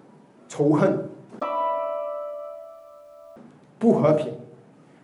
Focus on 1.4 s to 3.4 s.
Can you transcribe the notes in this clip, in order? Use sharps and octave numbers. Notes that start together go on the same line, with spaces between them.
D5 E5 B5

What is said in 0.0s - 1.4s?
仇恨、